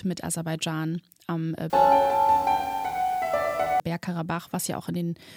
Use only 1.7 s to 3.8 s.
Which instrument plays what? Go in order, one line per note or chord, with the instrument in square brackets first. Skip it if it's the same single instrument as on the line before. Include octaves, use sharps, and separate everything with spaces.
[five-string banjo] C#4 F#4 A4 [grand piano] A5
[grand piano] G5
A5
A5
G5
F#5
E5
D5
E5
F#5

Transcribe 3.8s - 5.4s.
Bergkarabach, was ja auch in den